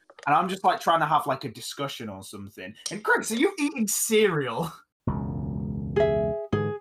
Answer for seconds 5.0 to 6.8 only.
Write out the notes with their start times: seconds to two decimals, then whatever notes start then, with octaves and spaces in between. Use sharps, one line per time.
5.07 E1 C#2 F#2
5.96 G#4 E5
6.52 G#2 D3 E3 G#4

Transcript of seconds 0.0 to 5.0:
and I'm just like trying to have like a discussion or something. And Greg, are you eating cereal?